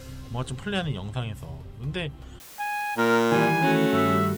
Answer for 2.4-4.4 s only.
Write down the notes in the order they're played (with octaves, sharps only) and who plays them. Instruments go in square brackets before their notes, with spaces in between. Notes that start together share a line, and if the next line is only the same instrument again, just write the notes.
[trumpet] G#5
[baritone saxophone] A#2 [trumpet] A#4
[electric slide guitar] D#3 E3 [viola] G3 [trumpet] G#5
[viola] A3 F#4 [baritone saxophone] C#4
[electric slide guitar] G2 D#3 G3 [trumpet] E5